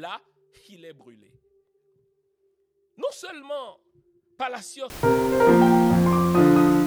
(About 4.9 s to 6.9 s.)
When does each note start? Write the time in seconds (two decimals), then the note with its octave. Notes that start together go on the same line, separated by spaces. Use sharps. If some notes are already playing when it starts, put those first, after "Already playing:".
5.03 C3 A#4
5.32 C5
5.40 A#4
5.47 F3 A#3 C5
5.61 G5
5.90 F2
6.06 C6
6.13 D6
6.34 D3 F3 D#6
6.56 D#6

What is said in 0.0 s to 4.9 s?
là, il est brûlé. Non seulement Palacios